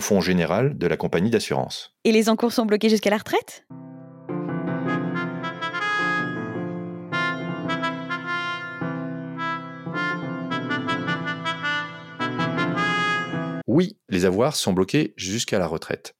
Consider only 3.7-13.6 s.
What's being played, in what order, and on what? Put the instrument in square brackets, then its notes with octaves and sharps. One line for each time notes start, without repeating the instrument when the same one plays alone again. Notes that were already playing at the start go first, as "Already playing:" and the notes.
Already playing: [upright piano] C3 E3
D3 F3
C3 E3
C3 E3
[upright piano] D3 F3 [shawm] G#4
[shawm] F4
E4
E4
F4
G#4
[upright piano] D3 F3
B2 D3
A2
D3 F3
[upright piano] C3 E3 [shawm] F4
[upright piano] F3
E3
D3
[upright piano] C3 E3 [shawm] E4
[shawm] E4
F4
F4
[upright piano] C3 E3
[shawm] E4
[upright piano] E3
[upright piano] D3 F3 [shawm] F4
[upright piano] F3
C3 E3
[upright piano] B2 D3 [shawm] E4
[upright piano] A2 C3 [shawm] D4
[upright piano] D3 F3 [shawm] E4
[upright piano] C3 E3 [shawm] D4
[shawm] D4
E4
D4
[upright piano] B2 D3 [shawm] E4
[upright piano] C3 E3 [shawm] E4
[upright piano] D3 F3 [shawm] F4
[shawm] G#4
[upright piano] C3 E3